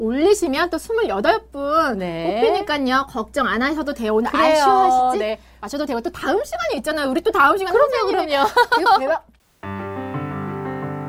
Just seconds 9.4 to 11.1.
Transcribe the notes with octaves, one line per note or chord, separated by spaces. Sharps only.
G2
G3
C4
D3
G2
G3
C4
D3